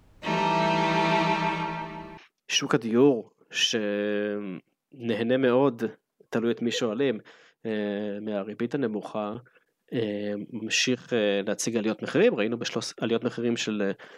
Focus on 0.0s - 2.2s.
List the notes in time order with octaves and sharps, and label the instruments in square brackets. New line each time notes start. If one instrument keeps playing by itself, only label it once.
[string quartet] E3 G3 A3 D#4